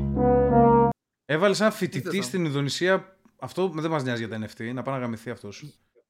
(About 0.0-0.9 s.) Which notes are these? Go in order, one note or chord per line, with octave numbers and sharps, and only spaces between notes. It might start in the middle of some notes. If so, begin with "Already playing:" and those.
Already playing: C#2
C#3 B3
C#2 A#3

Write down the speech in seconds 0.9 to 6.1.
Έβαλες ένα φοιτητή στην Ινδονησία. Αυτό δεν μας νοιάζει για τα NFT, να πάει να γαμηθεί αυτός.